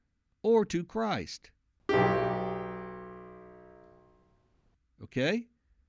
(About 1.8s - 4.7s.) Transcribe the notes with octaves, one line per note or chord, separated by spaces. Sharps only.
B1 G4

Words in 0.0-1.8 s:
or to Christ.